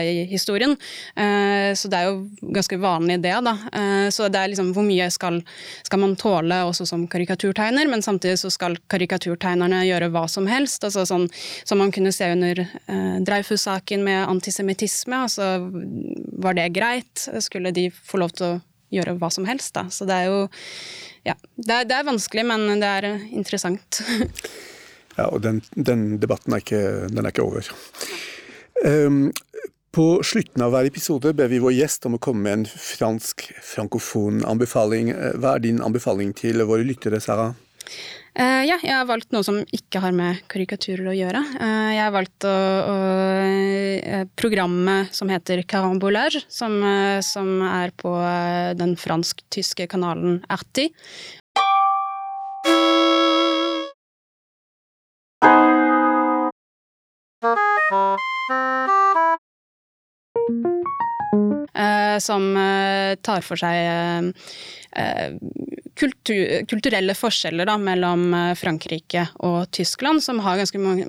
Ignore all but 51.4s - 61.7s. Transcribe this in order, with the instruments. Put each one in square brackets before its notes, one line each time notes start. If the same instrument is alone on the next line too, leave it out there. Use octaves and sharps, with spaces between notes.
[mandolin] G5 C#6 D6
[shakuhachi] E4 [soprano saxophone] C#5
[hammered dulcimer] B3 D#4 G#4 C5
[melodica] A#3
G#4
D#5
G3
C6
C4
G4
E4
[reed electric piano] A#4
A#3
F4
C#6
A#5
G#5
G#3
D4